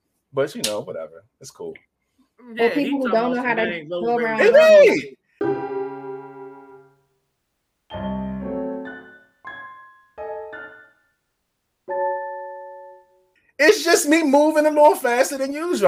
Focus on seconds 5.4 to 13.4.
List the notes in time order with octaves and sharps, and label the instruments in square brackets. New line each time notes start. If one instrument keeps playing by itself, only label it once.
[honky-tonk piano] C#3 G4
[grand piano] C2 D#5 A5 G7
F#3 A3 C4 C#5
F#6 A6
C6 G#6
A4 D#5 G#5
F6 F#6 A6
[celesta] F#4 C#5 A5 A6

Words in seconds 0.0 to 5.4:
But you know, whatever. It's cool. Yeah, Or people who don't know how to some go around It ain't.